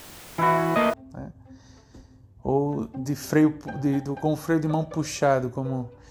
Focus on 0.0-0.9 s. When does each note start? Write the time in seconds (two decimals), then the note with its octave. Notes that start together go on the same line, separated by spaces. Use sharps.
0.38 E3 E4 F#4 B4
0.76 A3 A#3 D#5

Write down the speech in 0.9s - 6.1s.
Né? Ou de freio, de, do, com o freio de mão puxado, como